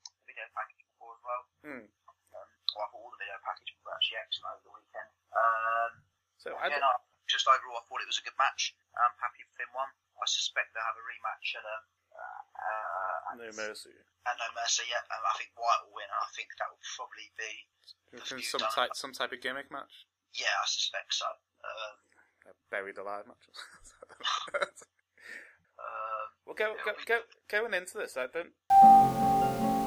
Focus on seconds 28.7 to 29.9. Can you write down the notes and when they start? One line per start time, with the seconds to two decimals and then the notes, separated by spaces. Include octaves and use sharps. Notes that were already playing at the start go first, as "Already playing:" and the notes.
Already playing: G5
28.81 F3 A3 C#4
29.01 C3
29.21 F3 A3 C#4
29.41 C3 F5
29.61 F3 A3 C#4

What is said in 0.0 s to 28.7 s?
the video package before as well. hmm. I thought all the video packages were actually excellent over the weekend. Um, So I, yeah, no, just overall, I thought it was a good match. I'm happy Finn won. I suspect they'll have a rematch at um, uh, no mercy. at No Mercy. Yeah, um, I think Wyatt will win, and I think that will probably be You Have think you some type some type of gimmick match, yeah, I suspect so. Um, a buried alive match. um, well, go, go, go, going into this, I don't